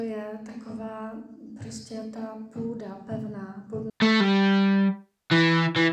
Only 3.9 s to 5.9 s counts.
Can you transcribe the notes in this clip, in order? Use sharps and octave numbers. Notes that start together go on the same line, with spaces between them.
A3
G3
E3
E3